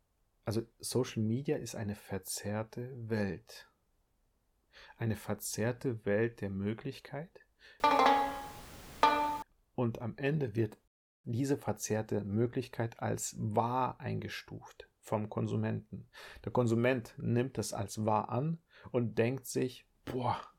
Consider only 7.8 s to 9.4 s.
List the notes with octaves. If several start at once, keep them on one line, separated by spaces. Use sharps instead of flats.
D4
C#4
C4
C#4
D4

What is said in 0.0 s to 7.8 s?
Also Social Media ist eine verzerrte Welt. Eine verzerrte Welt der Möglichkeit